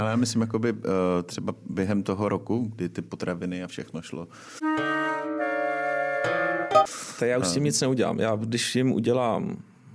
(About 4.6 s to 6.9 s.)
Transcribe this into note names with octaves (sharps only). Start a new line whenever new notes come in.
D#4
D3
C#5 D5 F5
E3 F3
G4 D#5